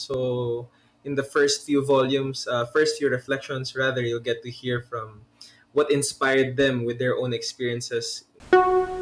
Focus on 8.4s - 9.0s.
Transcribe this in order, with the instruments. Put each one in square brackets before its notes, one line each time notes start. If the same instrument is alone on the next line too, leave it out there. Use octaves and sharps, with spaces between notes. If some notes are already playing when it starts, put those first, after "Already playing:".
[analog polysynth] F#4